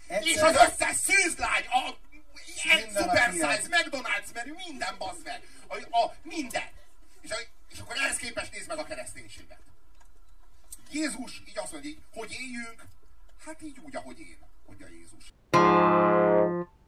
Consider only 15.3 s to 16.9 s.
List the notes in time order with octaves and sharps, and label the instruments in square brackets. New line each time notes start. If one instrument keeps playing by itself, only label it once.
[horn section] G#2 [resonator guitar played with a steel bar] F3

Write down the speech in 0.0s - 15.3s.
Egyszer- És az összes szűzlány, a egy a super size, McDonald's menü, minden bazd meg. A, a, minden. És, a, és akkor ehhez képest nézd meg a kereszténységet. Jézus így azt mondja, így, hogy éljünk, hát így úgy, ahogy én, mondja Jézus.